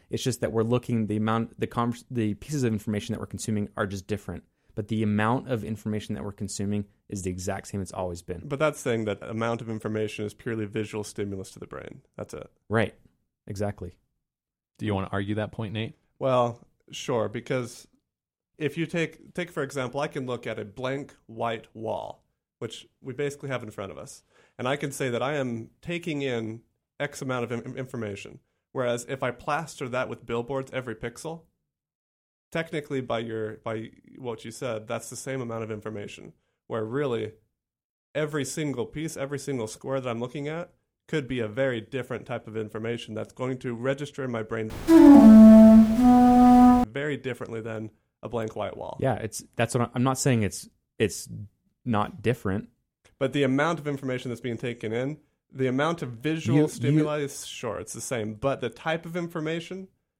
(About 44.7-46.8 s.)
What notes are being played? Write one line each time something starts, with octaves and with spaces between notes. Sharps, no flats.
E4
D4
C#4
A3
B3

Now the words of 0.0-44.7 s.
It's just that we're looking the amount the com- the pieces of information that we're consuming are just different. But the amount of information that we're consuming is the exact same it's always been. But that's saying that amount of information is purely visual stimulus to the brain. That's it. Right. Exactly. Do you want to argue that point, Nate? Well, sure, because if you take take for example, I can look at a blank white wall, which we basically have in front of us, and I can say that I am taking in X amount of information. Whereas if I plaster that with billboards every pixel, technically by your by what you said, that's the same amount of information. Where really every single piece, every single square that I'm looking at could be a very different type of information that's going to register in my brain